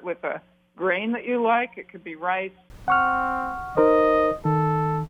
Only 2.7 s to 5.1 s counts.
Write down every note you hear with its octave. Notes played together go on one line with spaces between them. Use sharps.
C4 F#5 C#6 F6
D#4 A#4 C5 D#5
D#3 A4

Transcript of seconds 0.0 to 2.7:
with a grain that you like. It could be rice,